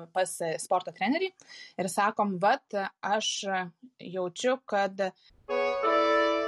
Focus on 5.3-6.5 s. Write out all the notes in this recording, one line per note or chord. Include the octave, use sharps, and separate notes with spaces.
B3 G#4 C#5
E4 A4 D5